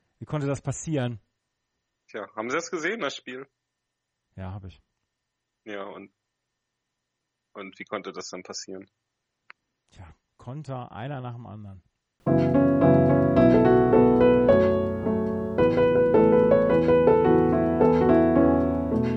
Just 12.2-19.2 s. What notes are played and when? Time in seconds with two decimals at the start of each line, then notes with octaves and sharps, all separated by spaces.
12.26 F#2 C#3 E3 B3 E4
12.54 C#4
12.81 F#2 C#3 E3 B3 E4
13.09 C#4
13.36 B1 B2 B3 E4
13.54 A4
13.65 F#4
13.93 B1 B2 B3 A4
14.21 B4
14.49 F#2 F#3 A3 C#5
15.03 F#2 F#3 A3
15.58 A1 A2 E3 B3 B4
15.77 B4
15.95 B4
16.14 A1 A2 E3 B3 A4
16.32 B4
16.51 C#5
16.69 E2 E3 B3 B4
16.88 B4
17.07 A4
17.24 E2 E3 B3 F#4
17.52 E4
17.80 E2 E3 B3 A4
18.01 F#4
18.09 E4
18.36 E2 E3 B3 C#4
18.92 B2 A3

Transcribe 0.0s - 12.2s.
Wie konnte das passieren? Tja, haben Sie das gesehen, das Spiel? Ja, habe ich. Ja, und, und wie konnte das dann passieren? Tja, Konter, einer nach dem anderen.